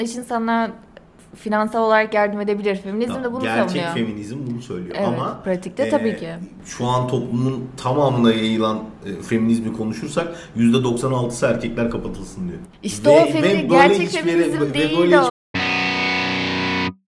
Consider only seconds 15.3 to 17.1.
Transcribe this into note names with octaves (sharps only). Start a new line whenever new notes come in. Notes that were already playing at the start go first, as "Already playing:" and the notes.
F#2 B3